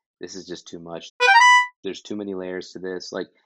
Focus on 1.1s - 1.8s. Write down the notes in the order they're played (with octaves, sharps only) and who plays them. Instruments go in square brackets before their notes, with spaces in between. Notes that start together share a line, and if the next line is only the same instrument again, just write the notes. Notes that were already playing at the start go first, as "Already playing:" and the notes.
[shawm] B4
G5
A#5
B5